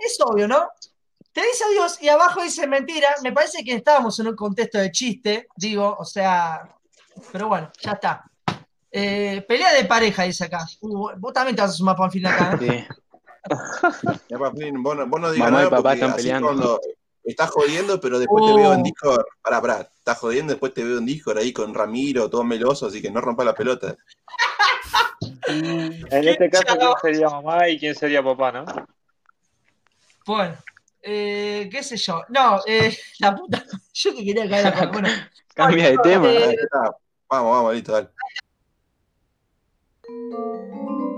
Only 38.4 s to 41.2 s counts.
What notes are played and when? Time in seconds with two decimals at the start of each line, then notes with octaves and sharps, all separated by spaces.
40.04 B3 A#4
40.30 A#3 A4 A#4 C5 F5 D6
40.54 G3 B4
40.72 G#3 A3 C#4 C5 C#5
40.87 G3 C4 D4 C6
40.99 B4 C5 D5 B5